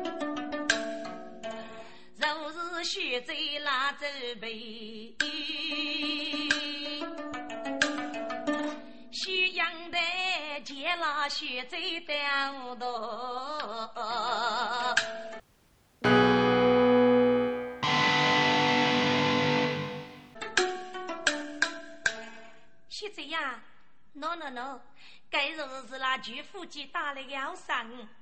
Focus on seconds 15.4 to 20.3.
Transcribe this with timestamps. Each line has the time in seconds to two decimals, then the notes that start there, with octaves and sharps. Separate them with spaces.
16.04 B1 B3 G#4 F#6
17.84 D3 B3